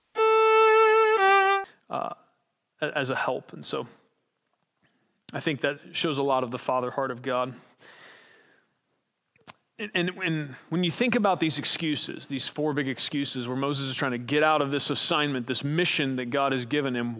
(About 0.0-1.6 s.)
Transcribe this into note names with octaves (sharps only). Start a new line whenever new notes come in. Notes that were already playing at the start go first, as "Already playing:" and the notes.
A4
G4